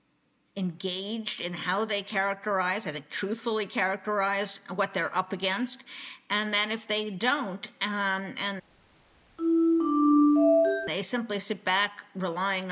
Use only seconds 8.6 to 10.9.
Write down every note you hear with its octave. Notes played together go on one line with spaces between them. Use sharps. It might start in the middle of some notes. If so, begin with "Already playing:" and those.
E4
D4
E5
G4